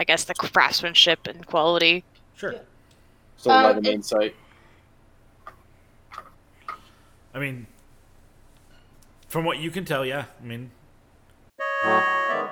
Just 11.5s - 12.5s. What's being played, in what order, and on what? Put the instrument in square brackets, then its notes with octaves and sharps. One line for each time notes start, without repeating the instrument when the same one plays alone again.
[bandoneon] C#5 D#5
A2 F#3 A3
D#3 G#3 B3 D5 E5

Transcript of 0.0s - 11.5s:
guess, the craftsmanship and quality. Sure. So Um, 11 it- insight. I mean, from what you can tell, yeah. I mean,